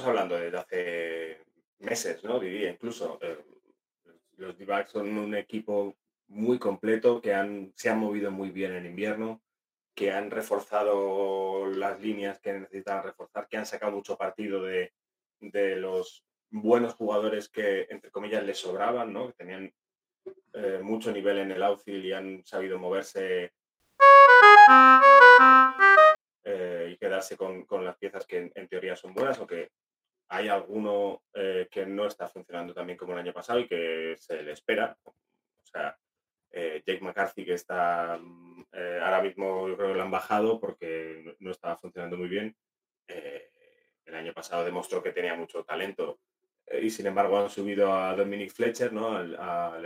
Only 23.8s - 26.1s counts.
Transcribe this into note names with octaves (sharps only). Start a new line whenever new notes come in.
C#5
B4
G#4
G#5
C4
C#5
B4
C4
G4
D#5